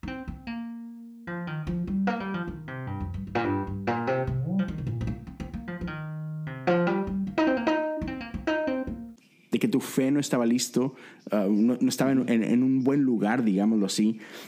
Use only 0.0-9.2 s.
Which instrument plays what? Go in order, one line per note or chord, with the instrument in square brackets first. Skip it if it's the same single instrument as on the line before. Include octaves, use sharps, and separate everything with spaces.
[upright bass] D#4
C4
C4
A#3
F3
D#3
F3
G3
A#3
G3
F3
D#3
C3
G2
F2
G2
G2
A#2
G2
G2
A#2
C3
C3
G3
F3
D#3
C3
A#2
C4
A#3
C4
C4
A#3
F3
F3
D#3
C3
F3
G3
G3
A#3
D#4
C4
A#3
D#4
D#4
C4
A#3
C4
D#4
C4
A#3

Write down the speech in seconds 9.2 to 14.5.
de que tu fe no estaba listo, uh, no, estaba en, en, un buen lugar, digámoslo así.